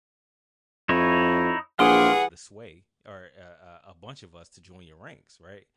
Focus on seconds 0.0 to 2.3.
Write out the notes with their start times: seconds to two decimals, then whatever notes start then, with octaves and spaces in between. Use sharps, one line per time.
0.89 F2 D#4 E4 C#5
1.79 A#1 E3 G3 G#4 F5 F#5 C6 D6